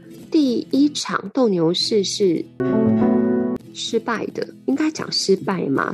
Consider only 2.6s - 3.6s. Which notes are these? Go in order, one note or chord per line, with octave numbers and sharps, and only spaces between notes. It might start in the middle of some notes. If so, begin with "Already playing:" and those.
Already playing: C3 F#4
F#3 A3
A2
F#3 B3